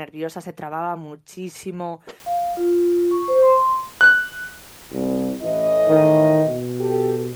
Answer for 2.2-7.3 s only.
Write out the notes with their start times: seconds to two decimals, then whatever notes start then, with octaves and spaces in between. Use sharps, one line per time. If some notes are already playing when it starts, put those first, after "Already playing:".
2.26 F5
2.57 F4
3.11 C#6
3.28 C5
3.42 C6
4.01 F#6
4.91 C2
5.42 A1 A2 E3 D#5
5.88 D#3
6.46 B2
6.79 G4 A4